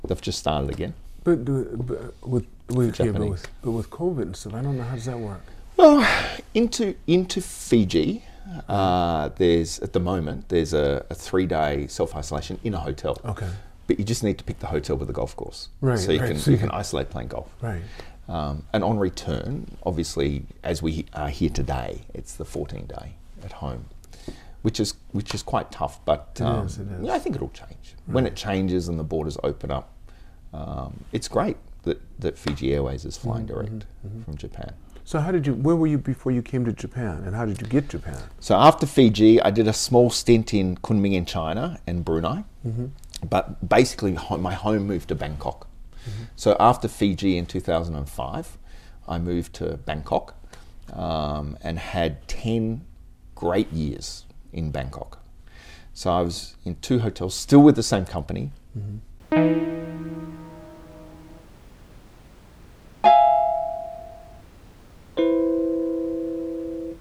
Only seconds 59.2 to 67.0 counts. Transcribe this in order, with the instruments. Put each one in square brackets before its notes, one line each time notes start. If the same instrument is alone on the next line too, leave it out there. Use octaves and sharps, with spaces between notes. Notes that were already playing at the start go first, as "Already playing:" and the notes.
[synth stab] E3 D#4
[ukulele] E5 F5 G#5
[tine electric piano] E4 B4 C5